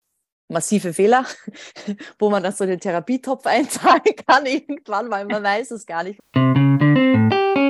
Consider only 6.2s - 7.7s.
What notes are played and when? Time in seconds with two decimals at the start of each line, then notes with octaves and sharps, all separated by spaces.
6.36 C3
6.56 C#3
6.81 D3
6.96 C4
7.14 A2
7.32 G4
7.56 C#4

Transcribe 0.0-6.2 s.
massive Fehler, wo man dann so den Therapietopf einzahlen kann irgendwann, weil man weiß es gar nicht